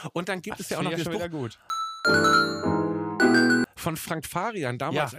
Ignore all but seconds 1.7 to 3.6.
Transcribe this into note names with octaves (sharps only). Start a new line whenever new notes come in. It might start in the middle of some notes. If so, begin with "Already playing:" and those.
Already playing: E6
G2 E3 A3 D4 F6
F#6
E6
F6
G#2 E3 G#3
B2 G#3 B3 E4 G4 F#6
G6
F#6